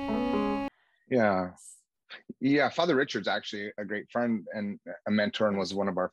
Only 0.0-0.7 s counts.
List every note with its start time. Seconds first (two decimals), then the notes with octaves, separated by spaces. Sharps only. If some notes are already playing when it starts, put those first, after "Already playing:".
Already playing: C#4
0.08 A3
0.13 B3
0.33 G#3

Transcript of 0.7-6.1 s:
yeah. Yeah father richard's actually a great friend and a mentor and was one of our